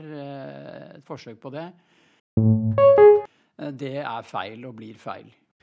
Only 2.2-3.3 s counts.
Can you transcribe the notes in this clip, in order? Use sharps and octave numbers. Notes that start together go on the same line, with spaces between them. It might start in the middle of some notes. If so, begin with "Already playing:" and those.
A2
C#5
G#4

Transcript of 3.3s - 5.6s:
Det er feil og blir feil.